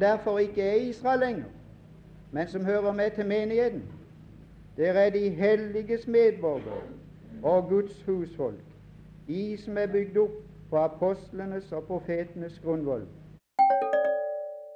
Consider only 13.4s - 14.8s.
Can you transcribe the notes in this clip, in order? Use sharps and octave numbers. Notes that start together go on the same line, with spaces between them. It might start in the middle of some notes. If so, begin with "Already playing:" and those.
G5
C#5
A4
D5
D5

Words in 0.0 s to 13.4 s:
derfor ikke er Israel lenger, men som hører med til menigheten. Der er de helliges medborgere og Guds husfolk, i som er bygd opp på apostlenes og profetenes grunnvoll.